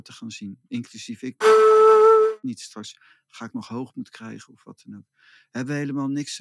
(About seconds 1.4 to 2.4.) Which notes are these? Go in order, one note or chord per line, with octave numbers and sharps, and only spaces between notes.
A4